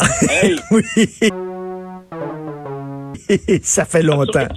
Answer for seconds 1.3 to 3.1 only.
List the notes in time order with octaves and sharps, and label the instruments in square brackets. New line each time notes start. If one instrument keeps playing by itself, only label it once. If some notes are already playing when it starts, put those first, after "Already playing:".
Already playing: [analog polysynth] F#3
E3
D3
D#3
D3
C#3